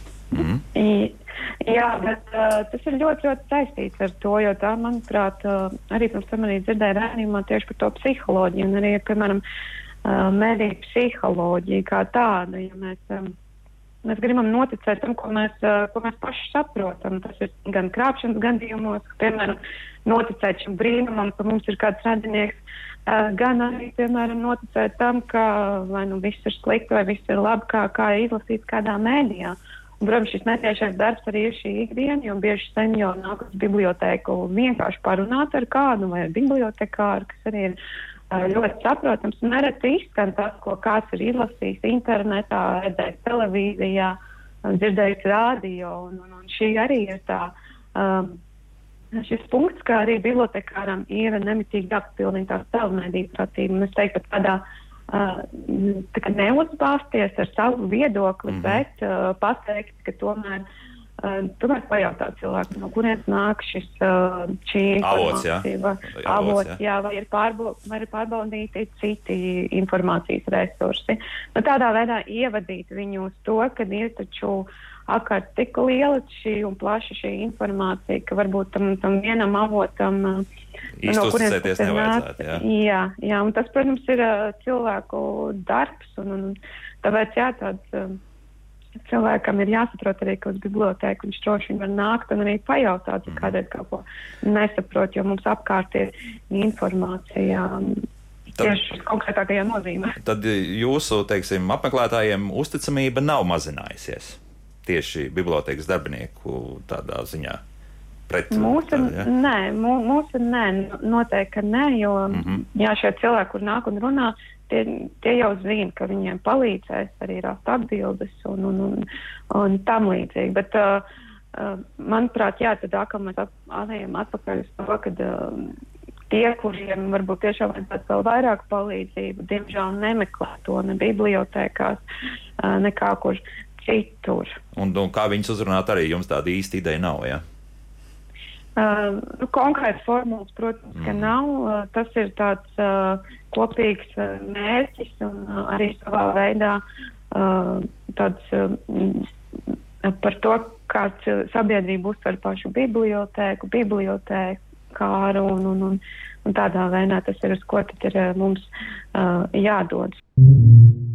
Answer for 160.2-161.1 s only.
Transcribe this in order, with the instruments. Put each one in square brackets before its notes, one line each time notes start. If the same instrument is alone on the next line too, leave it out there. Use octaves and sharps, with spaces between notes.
[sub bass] C3
C#3
A#2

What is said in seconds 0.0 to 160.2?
Mm. Jā, bet uh, tas ir ļoti, ļoti saistīts ar to, jo tā, manuprāt, uh, arī pirms tam arī dzirdēju rādījumā tieši par to psiholoģiju un arī, piemēram, uh, mediju psiholoģiju kā tādu, ja mēs, um, mēs gribam noticēt tam, ko mēs, uh, ko mēs paši saprotam. Tas ir gan krāpšanas gadījumos, piemēram, noticēt šim brīnumam, ka mums ir kāds radinieks, uh, gan arī, piemēram, noticēt tam, ka vai nu viss ir slikti vai viss ir labi, kā, kā izlasīts kādā mēdījā. Uh, Un, protams, šis netiešais darbs arī ir šī ikdiena, jo bieži seniori nāk uz bibliotēku vienkārši parunāt ar kādu vai ar bibliotekāru, kas arī ir uh, ļoti saprotams. Nereti izskan tas, ko kāds ir izlasījis internetā, redzējis televīzijā, dzirdējis rādio, un, un, un šī arī ir tā. Um, Šis punkts, kā arī bibliotekāram, ir nemitīgi jāpapildina tā savu mediju pratību. Es teiktu, ka tādā uh, uh, neuzbāzties ar savu viedokli, mm -hmm. bet uh, pateikt, ka tomēr Uh, tomēr pajautāt cilvēkam, no kurienes nāk šis, uh, šī avots, jā. Jā. vai ir, pārbo, vai ir pārbaudīti citi informācijas resursi. Nu, tādā veidā ievadīt viņu uz to, ka ir taču ārkārt tik liela šī un plaša šī informācija, ka varbūt tam, tam vienam avotam. Īsti no uzticēties nevajadzētu. Jā. jā, jā, un tas, protams, ir uh, cilvēku darbs, un, un tāpēc jā, tāds. Uh, cilvēkam ir jāsaprot arī, ka uz bibliotēku viņš droši vien var nākt un arī pajautāt, ja mhm. kādreiz kaut ko nesaprot, jo mums apkārt ir informācija. Tad, tieši konkrētākajā nozīmē. Tad jūsu teiksim, apmeklētājiem uzticamība nav mazinājusies tieši bibliotekas darbinieku tādā ziņā. Pret, mūsu, tā, ja? nē, mūsu nē, noteikti nē, jo mm -hmm. jā, šie cilvēki, kur nāk un runā, tie, tie jau zina, ka viņiem palīdzēs arī rast atbildes un, un, un, un tam līdzīgi. Bet, uh, uh, manuprāt, jā, tad atkal mēs ejam atpakaļ uz to, ka uh, tie, kuriem varbūt tiešām vajadzētu vēl vairāk palīdzību, diemžēl nemeklē to ne bibliotēkās, uh, nekā kur citur. Un, un kā viņus uzrunāt, arī jums tāda īsta ideja nav. Ja? Uh, nu, Konkrēts formulas, protams, mm. ka nav. Uh, tas ir tāds uh, kopīgs uh, mērķis un uh, arī savā veidā uh, tāds uh, par to, kā sabiedrība uztver pašu bibliotēku, bibliotēkāru un, un, un, un tādā veidā tas ir uz ko tad ir mums uh, jādodas.